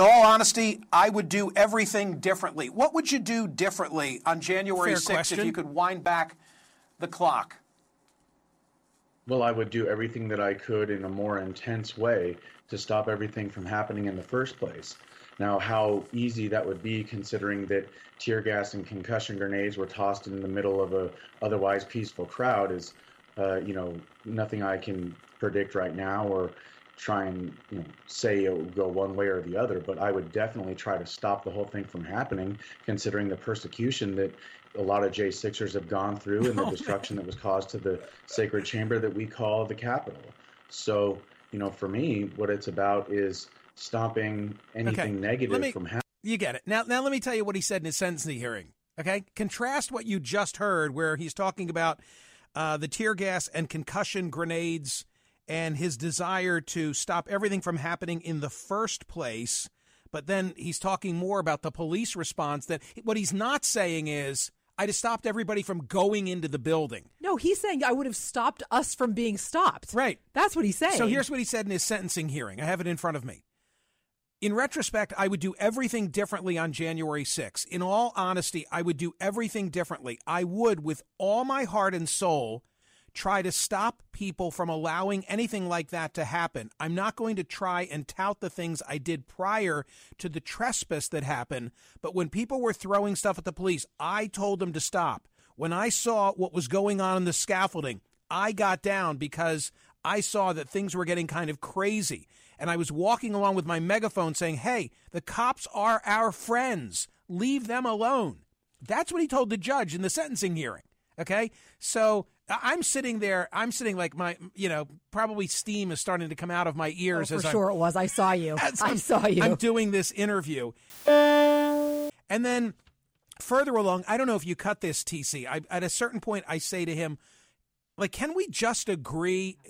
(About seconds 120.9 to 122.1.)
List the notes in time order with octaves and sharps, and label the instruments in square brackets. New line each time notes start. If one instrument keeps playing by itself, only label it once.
[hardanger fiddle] D4 [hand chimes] D5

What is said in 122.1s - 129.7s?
And then further along, I don't know if you cut this, TC. I, at a certain point, I say to him, like, can we just agree?